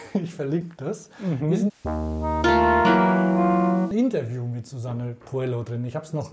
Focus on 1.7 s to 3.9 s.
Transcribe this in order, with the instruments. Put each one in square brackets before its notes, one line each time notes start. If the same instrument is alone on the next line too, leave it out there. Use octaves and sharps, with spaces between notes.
[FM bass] D#2
[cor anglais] D#4
[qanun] A3 F4 [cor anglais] A#4
[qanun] E3 A#3 [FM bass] F#3
[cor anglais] F4